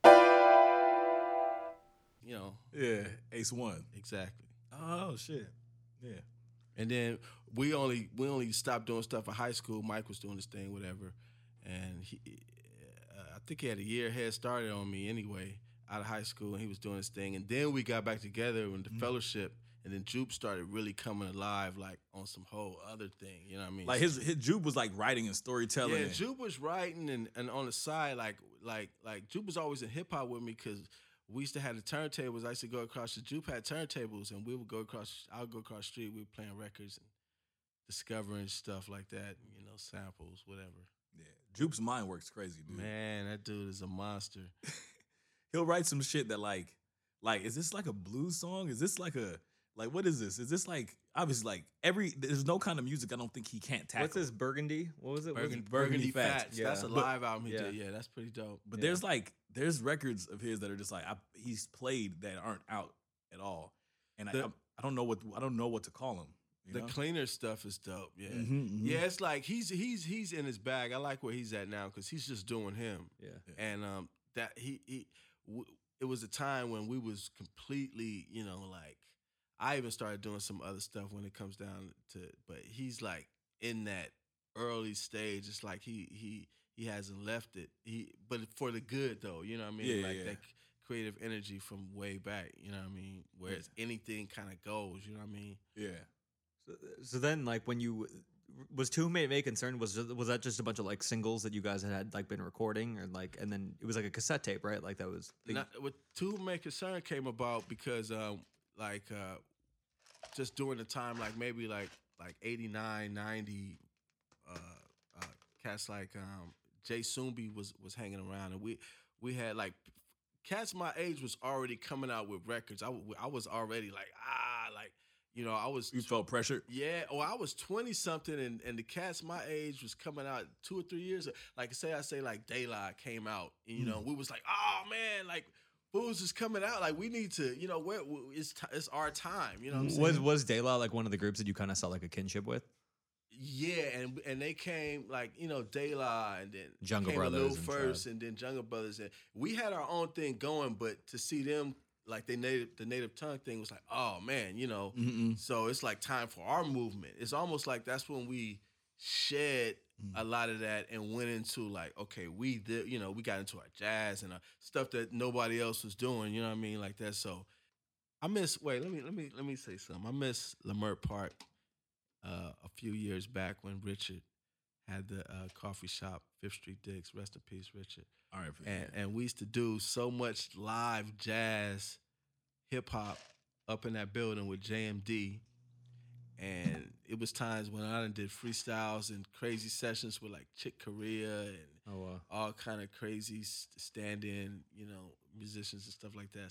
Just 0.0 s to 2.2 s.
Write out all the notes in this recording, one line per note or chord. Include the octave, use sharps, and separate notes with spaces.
E4 F4 B4 D5 G5